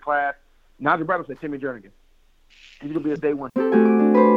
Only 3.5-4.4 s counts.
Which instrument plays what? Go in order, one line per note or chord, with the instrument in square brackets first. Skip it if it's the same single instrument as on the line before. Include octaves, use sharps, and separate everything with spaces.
[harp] C4 G4 A4
A3 F#4 G4 G#5
D6
D4
B4 C5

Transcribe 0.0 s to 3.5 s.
class? Nigel Bradham said Timmy Jernigan. He's gonna be a day one.